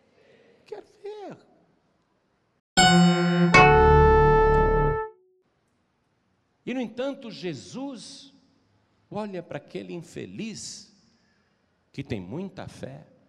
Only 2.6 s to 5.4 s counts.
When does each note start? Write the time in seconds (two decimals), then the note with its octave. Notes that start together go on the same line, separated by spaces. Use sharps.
2.77 F3 F#5
3.54 D1 F#4 A4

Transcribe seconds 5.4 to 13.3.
E no entanto, Jesus olha para aquele infeliz que tem muita fé